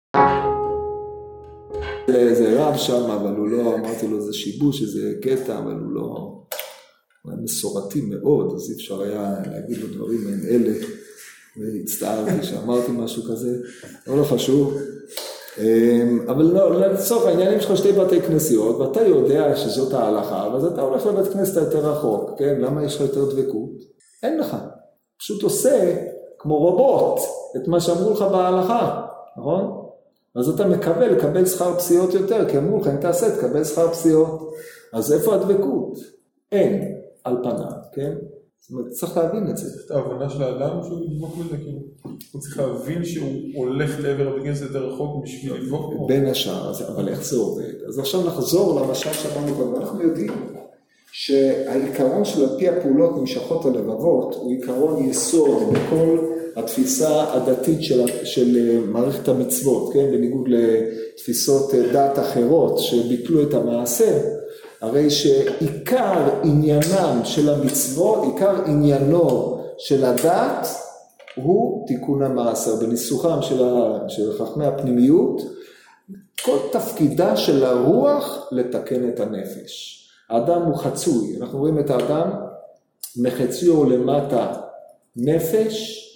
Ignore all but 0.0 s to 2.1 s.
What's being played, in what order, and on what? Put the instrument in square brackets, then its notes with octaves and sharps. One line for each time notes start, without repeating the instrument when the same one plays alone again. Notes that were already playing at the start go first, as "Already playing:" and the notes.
[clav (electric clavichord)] C#3 F#3 C#4 [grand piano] G#4
[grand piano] G#4
G#4
G#4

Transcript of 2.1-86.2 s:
לאיזה רב שם, אבל הוא לא, אמרתי לו זה שיבוש, איזה קטע, אבל הוא לא... הוא היה מסורתי מאוד, אז אי אפשר היה להגיד לו דברים מעין אלה. והצטערתי שאמרתי משהו כזה, לא, לא חשוב. אמ, אבל לא, לצורך העניין, יש לך שתי בתי כנסיות, ואתה יודע שזאת ההלכה, אז אתה הולך לבית כנסת היותר רחוק, כן? למה יש לך יותר דבקות? אין לך. פשוט עושה כמו רובוט את מה שאמרו לך בהלכה, נכון? אז אתה מקווה לקבל שכר פסיעות יותר, כי אמרו לך, אם תעשה, תקבל שכר פסיעות. אז איפה הדבקות? אין, על פניו, כן? זאת אומרת, צריך להבין את זה. את ההבנה של האדם שהוא ידבוק בזה, כאילו, הוא צריך להבין שהוא הולך לעבר כנסת יותר רחוק בשביל לדבוק בו. בין השאר, אבל איך זה עובד? אז עכשיו נחזור למשל שאמרנו קודם, אנחנו יודעים שהעיקרון של על פי הפעולות נמשכות הלבבות הוא עיקרון יסוד בכל התפיסה הדתית של, של אה, מערכת המצוות, כן? בניגוד לתפיסות אה, דת אחרות שביטלו את המעשה, הרי שעיקר עניינם של המצוות, עיקר עניינו של הדת הוא תיקון המעשר. בניסוחם של, ה, של חכמי הפנימיות, כל תפקידה של הרוח לתקן את הנפש. האדם הוא חצוי, אנחנו רואים את האדם מחציו למטה נפש,